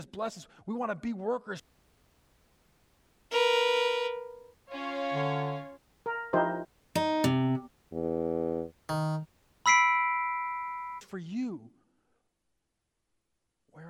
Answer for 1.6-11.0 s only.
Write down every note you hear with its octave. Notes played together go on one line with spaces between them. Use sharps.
A#4 B4
C#4 F4 C#5 F5
D3
A#4
F3 D#4 E4 G4 A#4 C5
D#4
C3
E2
D#3
B5 E6 B6 C7 D7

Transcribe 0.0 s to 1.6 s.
bless us. We want to be workers